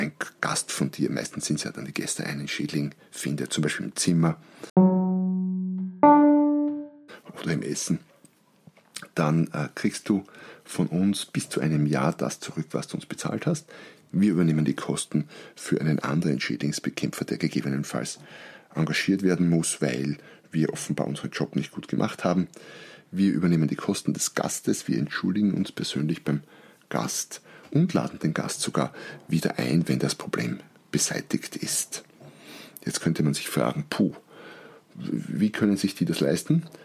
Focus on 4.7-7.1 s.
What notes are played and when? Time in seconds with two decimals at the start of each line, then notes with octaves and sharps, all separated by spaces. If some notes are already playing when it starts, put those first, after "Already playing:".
4.77 F#3
6.03 D4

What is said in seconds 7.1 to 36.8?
oder im Essen, dann äh, kriegst du von uns bis zu einem Jahr das zurück, was du uns bezahlt hast. Wir übernehmen die Kosten für einen anderen Schädlingsbekämpfer, der gegebenenfalls engagiert werden muss, weil wir offenbar unseren Job nicht gut gemacht haben. Wir übernehmen die Kosten des Gastes, wir entschuldigen uns persönlich beim Gast und laden den Gast sogar wieder ein, wenn das Problem beseitigt ist. Jetzt könnte man sich fragen, puh, wie können sich die das leisten?